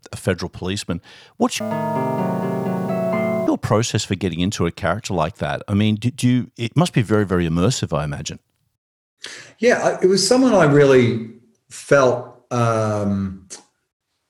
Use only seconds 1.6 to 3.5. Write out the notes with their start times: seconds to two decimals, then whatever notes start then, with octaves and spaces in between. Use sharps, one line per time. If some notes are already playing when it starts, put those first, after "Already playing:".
Already playing: A2 D#5
1.71 D#3
1.95 C3
2.18 F#3
2.42 C3
2.65 F#3
2.88 F#3 E5
3.12 A2 C6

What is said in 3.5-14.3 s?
your process for getting into a character like that? I mean, did you? It must be very, very immersive, I imagine. Yeah, it was someone I really felt um,